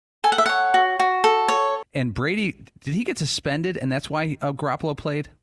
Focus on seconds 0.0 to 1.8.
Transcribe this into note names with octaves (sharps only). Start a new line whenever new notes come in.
A4 G#5
F#5
E5
C#5 F#5
F#4
F#4
A4
C#5